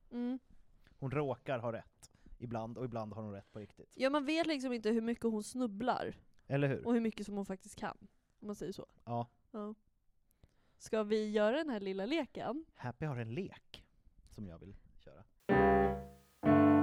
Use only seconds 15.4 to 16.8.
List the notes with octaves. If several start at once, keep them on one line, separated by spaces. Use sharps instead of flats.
C#2 C#3 G3
G2 D3 A3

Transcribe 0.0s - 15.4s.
Mm. Hon råkar ha rätt ibland, och ibland har hon rätt på riktigt. Ja man vet liksom inte hur mycket hon snubblar. Eller hur? Och hur mycket som hon faktiskt kan. Om man säger så. Ja. Ja. Ska vi göra den här lilla leken? Happy har en lek som jag vill köra.